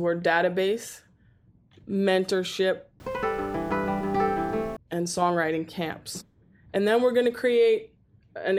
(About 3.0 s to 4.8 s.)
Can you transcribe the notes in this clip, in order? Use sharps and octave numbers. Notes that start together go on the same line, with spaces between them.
C5
B4
G3 A4
G2
E3
G2 B4
G3
G2
G4
C4 A4
E3
A3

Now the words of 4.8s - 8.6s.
and songwriting camps. And then we're going to create an